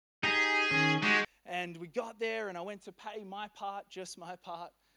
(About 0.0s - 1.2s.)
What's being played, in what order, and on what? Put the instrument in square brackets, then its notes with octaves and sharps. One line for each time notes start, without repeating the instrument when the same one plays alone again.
[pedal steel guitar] D#4 G4 A#5 [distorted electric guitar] G#4
[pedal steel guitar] D#3 C#4
[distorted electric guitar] G#3 [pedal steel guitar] D#4 F#4 G4